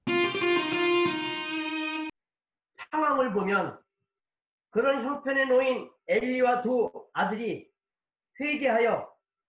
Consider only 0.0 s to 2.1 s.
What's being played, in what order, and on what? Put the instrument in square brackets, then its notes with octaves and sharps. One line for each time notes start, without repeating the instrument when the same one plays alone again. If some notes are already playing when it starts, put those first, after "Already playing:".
[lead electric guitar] F4
G4
G4
F4
D#4
F4
D#4